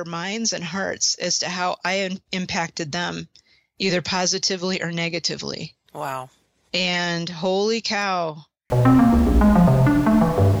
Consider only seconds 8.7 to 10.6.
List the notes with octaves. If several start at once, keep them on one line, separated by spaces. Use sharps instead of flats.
B2
C4
A#3
C#2
A#1
G#3
F3
C3
D4
A3
E3
G2